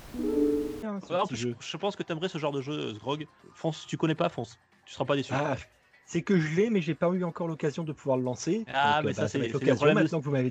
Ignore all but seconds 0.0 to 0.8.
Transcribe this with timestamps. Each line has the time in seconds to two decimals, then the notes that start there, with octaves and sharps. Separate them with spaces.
0.14 B3
0.19 D#4
0.23 G#4
0.28 A4
0.33 D4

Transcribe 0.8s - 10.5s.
Hein, ce Ouais, En petit plus, je, jeu. je pense que t'aimerais ce genre de jeu, Grog. Fonce, tu connais pas, fonce. Tu seras pas déçu. Ah, c'est que je l'ai, mais j'ai pas eu encore l'occasion de pouvoir le lancer. Ah, Donc, mais euh, ça, bah, c'est- le l'occasion problème de- maintenant que vous m'avez